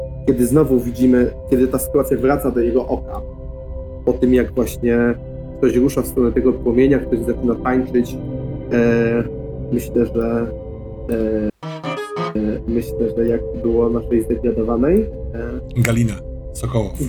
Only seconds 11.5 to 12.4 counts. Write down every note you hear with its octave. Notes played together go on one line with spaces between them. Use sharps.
D#3
D#2 C3 D4
G#4
A2 E3 F3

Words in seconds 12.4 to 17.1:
myślę, że jak było naszej zdegradowanej, e, Galina. Sokołów.